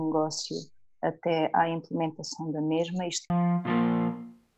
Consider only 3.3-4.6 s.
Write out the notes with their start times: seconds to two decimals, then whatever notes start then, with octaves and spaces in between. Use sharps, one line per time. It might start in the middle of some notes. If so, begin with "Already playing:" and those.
Already playing: F3
3.65 A#2 F3 A#3